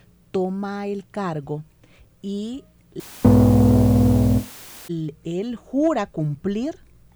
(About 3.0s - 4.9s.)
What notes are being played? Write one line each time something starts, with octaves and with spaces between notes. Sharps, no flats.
B1 G#2 B3